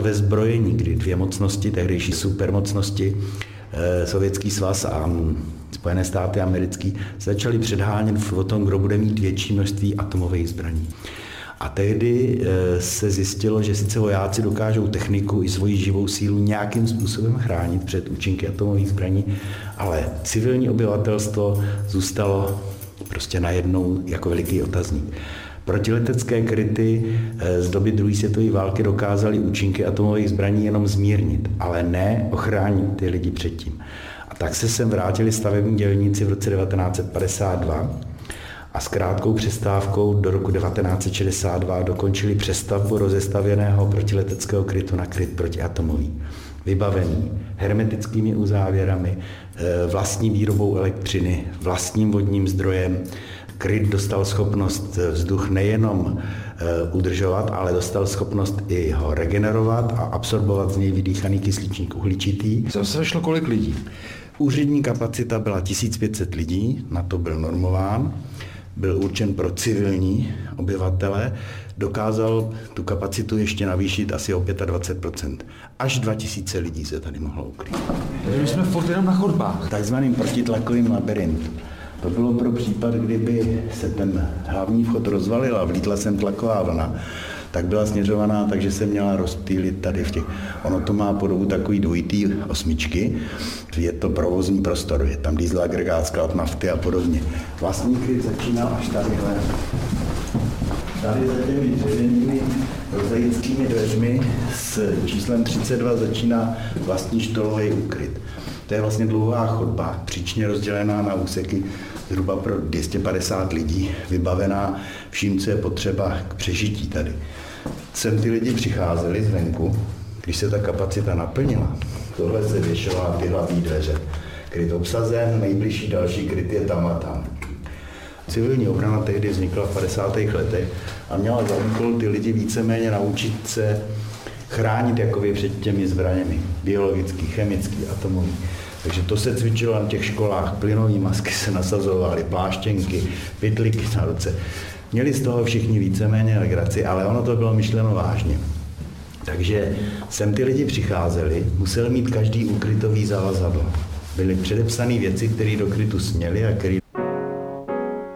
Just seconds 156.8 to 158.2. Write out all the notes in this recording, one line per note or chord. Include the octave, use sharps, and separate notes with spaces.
G#2 C#3 F#3 B3 F#4
F#3 G#3 B3 C#4 G#4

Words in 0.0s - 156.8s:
ve zbrojení, kdy dvě mocnosti, tehdejší supermocnosti, eh, Sovětský svaz a Spojené státy americký, začaly předhánět o tom, kdo bude mít větší množství atomových zbraní. A tehdy eh, se zjistilo, že sice vojáci dokážou techniku i svoji živou sílu nějakým způsobem chránit před účinky atomových zbraní, ale civilní obyvatelstvo zůstalo prostě najednou jako veliký otazník. Protiletecké kryty eh, z doby druhé světové války dokázaly účinky atomových zbraní jenom zmírnit, ale ne ochránit ty lidi předtím. A tak se sem vrátili stavební dělníci v roce 1952 a s krátkou přestávkou do roku 1962 dokončili přestavbu rozestavěného protileteckého krytu na kryt protiatomový. Vybavený hermetickými uzávěrami, eh, vlastní výrobou elektřiny, vlastním vodním zdrojem. Kryt dostal schopnost vzduch nejenom eh, udržovat, ale dostal schopnost i ho regenerovat a absorbovat z něj vydýchaný kyslíčník uhličitý. Zase šlo kolik lidí? Úřední kapacita byla 1500 lidí, na to byl normován, byl určen pro civilní obyvatele, dokázal tu kapacitu ještě navýšit asi o 25%. Až 2000 lidí se tady mohlo ukryt. Takže my jsme furt jenom na chodbách. Takzvaným protitlakovým labirintu. To bylo pro případ, kdyby se ten hlavní vchod rozvalil a vlítla sem tlaková vlna, tak byla směřovaná, takže se měla rozptýlit tady v těch. Ono to má podobu takový dvojitý osmičky, je to provozní prostor, je tam diesel agregát, sklad nafty a podobně. Vlastní kryt začínal až tadyhle. Tady za těmi dřevěnými rozejitskými dveřmi s číslem 32 začíná vlastní štolový úkryt. To je vlastně dlouhá chodba, příčně rozdělená na úseky zhruba pro 250 lidí, vybavená vším, co je potřeba k přežití tady. Sem ty lidi přicházeli zvenku, když se ta kapacita naplnila. Tohle se věšovala ty hlavní dveře. Kryt obsazen, nejbližší další kryt je tam a tam. Civilní obrana tehdy vznikla v 50. letech a měla za úkol ty lidi víceméně naučit se chránit jakoby před těmi zbraněmi, biologický, chemický, atomový. Takže to se cvičilo na těch školách, plynové masky se nasazovaly, pláštěnky, pytliky na ruce. Měli z toho všichni víceméně legraci, ale ono to bylo myšleno vážně. Takže sem ty lidi přicházeli, musel mít každý ukrytový zavazadlo. Byly předepsané věci, které do krytu směli a které